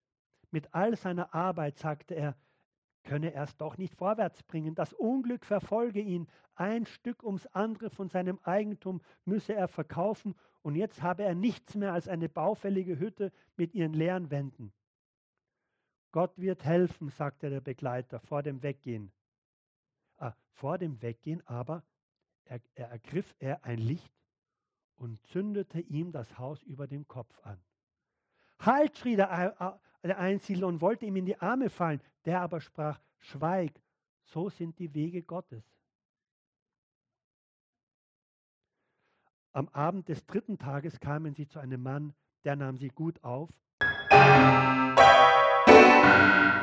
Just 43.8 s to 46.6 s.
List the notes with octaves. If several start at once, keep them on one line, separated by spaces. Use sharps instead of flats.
G#6
F#1 B1 G#4 D5 G5 D#7
C3
B4 C#5 D#5 E5 G5 G6
B3 C4 D4 F#4 A4 B4
B1 G2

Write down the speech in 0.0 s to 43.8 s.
Mit all seiner Arbeit sagte er, könne er es doch nicht vorwärts bringen. Das Unglück verfolge ihn. Ein Stück ums andere von seinem Eigentum müsse er verkaufen und jetzt habe er nichts mehr als eine baufällige Hütte mit ihren leeren Wänden. Gott wird helfen, sagte der Begleiter vor dem Weggehen. Ah, vor dem Weggehen aber er, er ergriff er ein Licht und zündete ihm das Haus über dem Kopf an. Halt, schrie der, der Einsiedler und wollte ihm in die Arme fallen. Der aber sprach, Schweig, so sind die Wege Gottes. Am Abend des dritten Tages kamen sie zu einem Mann, der nahm sie gut auf,